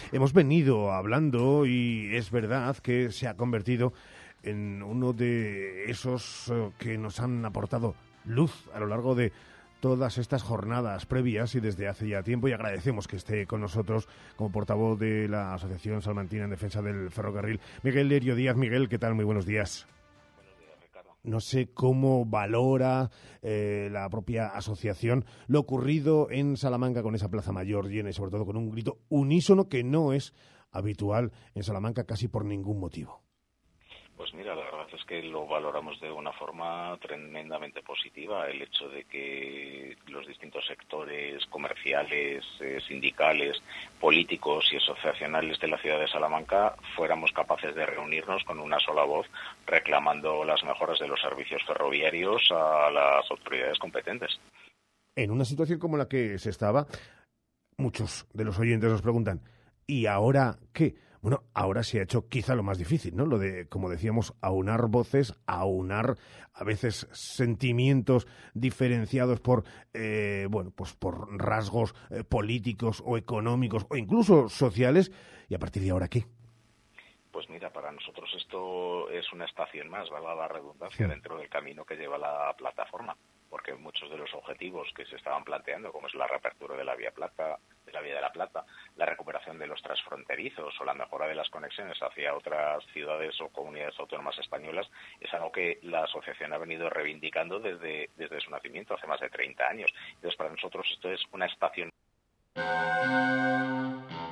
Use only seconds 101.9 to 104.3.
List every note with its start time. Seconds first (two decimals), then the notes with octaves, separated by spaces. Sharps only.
102.57 E2 C5 F#5
103.02 C3
104.11 E2